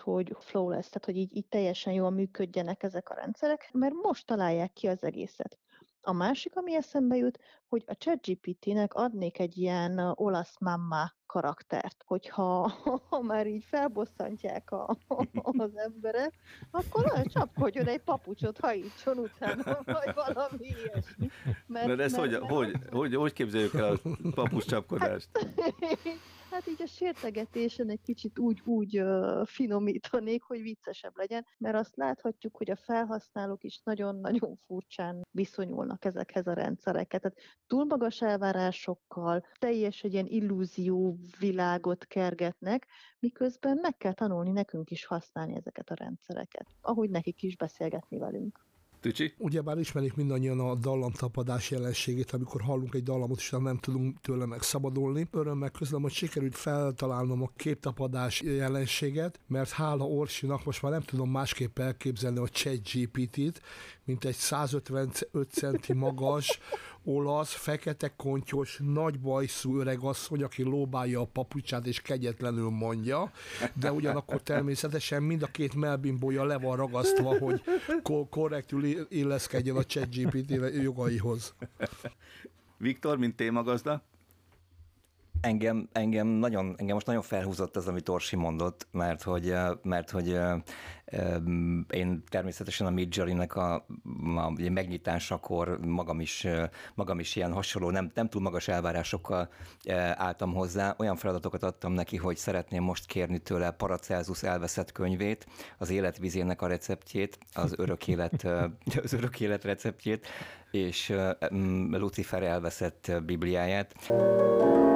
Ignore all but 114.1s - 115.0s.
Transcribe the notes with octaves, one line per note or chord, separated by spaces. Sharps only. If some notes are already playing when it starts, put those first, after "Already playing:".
Already playing: A#2 G3
C#5
C#5
C#3 F3 A3 D5
D#5